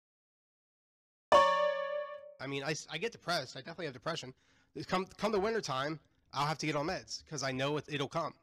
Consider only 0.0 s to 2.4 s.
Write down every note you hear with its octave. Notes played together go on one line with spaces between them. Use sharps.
C#5 D5 A#5 C#6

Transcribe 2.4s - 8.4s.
I mean, I, I get depressed. I definitely have depression. Come come the winter time, I'll have to get on meds because I know it, it'll come.